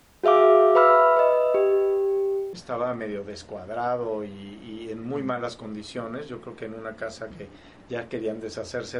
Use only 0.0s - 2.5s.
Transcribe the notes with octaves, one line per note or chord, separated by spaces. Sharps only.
F#4 G#4 E5 F5 D6
B4 E5 B5 E6 F6
B4 D#5
G4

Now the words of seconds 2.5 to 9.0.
estaba medio descuadrado y, en muy malas condiciones. Yo creo que en una casa que ya querían deshacerse